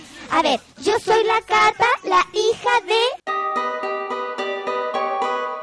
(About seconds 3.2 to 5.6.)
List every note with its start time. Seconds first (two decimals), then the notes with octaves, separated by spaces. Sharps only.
3.27 G4 D#5 D#6
3.56 B4 D#5
3.83 G4
4.10 B4 D#5
4.38 G4 D5 D6
4.67 B4 D#5
4.94 G4 C#5 C#6
5.22 B4 D#5